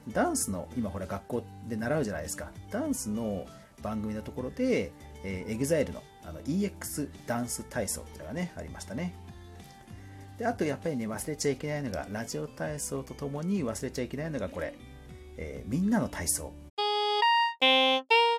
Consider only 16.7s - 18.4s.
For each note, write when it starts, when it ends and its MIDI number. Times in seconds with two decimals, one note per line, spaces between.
16.78 17.19 68
17.22 17.48 82
17.62 17.96 60
18.11 18.35 70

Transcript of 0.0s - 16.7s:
ダンスの、今ほら学校で習うじゃないですか。ダンスの番組のところで、えー、EXILE のあの EX ダンス体操っていうのがね、ありましたね。で、あとやっぱりね、忘れちゃいけないのが、ラジオ体操とともに忘れちゃいけないのがこれ、えー、みんなの体操。